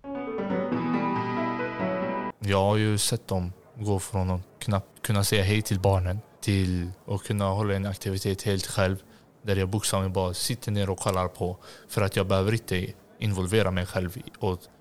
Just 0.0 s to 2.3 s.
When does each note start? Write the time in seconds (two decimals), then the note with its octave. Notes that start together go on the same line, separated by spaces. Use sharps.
0.04 C#4
0.15 B3
0.27 A3
0.38 G3
0.50 F#3 B3
0.72 B2 E3
0.93 G3
1.15 B2
1.37 E4
1.59 B4
1.79 F#3 E4
2.02 G3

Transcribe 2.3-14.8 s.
jag har ju sett dem gå från att knappt kunna säga hej till barnen till att kunna hålla en aktivitet helt själv där jag bokstavligen bara sitter ner och kollar på för att jag behöver inte involvera mig själv och